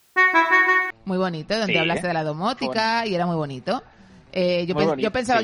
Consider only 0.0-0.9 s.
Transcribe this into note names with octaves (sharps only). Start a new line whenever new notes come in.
F#4
E4
F#4
F#4